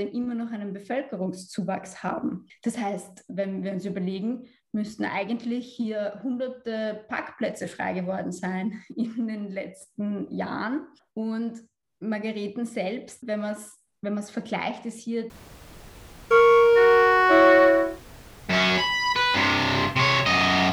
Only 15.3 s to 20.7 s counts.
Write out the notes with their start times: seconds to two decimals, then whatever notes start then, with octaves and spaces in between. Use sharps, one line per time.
16.31 A#4 C#6
16.77 F#4
17.30 E4 C#5
18.49 F#2 C#4
18.78 B5
19.16 B4
19.34 G2 C3
19.96 C3 C#5
20.26 F#2 D#5